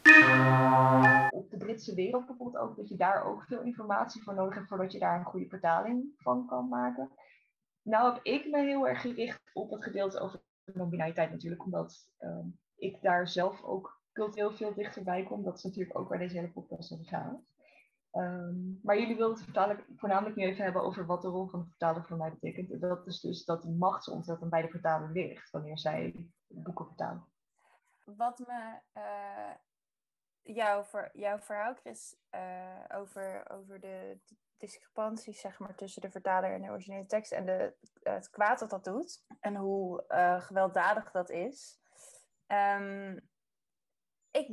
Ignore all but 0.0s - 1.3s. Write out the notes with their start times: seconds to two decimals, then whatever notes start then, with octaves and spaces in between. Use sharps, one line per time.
0.06 D#4 A6 A#6 D#7
0.21 C3
1.03 G#5 A6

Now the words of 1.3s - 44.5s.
op de Britse wereld bijvoorbeeld ook, dat je daar ook veel informatie voor nodig hebt voordat je daar een goede vertaling van kan maken. Nou heb ik me heel erg gericht op het gedeelte over non-binariteit natuurlijk, omdat uh, ik daar zelf ook cultureel veel dichterbij kom. Dat is natuurlijk ook waar deze hele podcast over gaat. Um, maar jullie wilden het voornamelijk nu even hebben over wat de rol van de vertaler voor mij betekent. Dat is dus dat de macht zo ontzettend bij de vertaler ligt wanneer zij boeken vertalen wat me uh, jouw, jouw verhaal, Chris, uh, over, over de discrepanties zeg maar, tussen de vertaler en de originele tekst en de, het kwaad dat dat doet en hoe uh, gewelddadig dat is. Um, ik